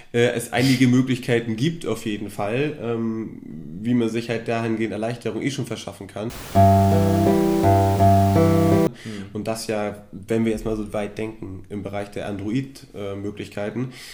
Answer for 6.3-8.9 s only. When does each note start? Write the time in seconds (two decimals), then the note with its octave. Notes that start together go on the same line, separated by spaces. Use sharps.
6.55 G2
6.91 E3
7.27 G3
7.63 G2
7.99 G2
8.36 E3
8.72 G3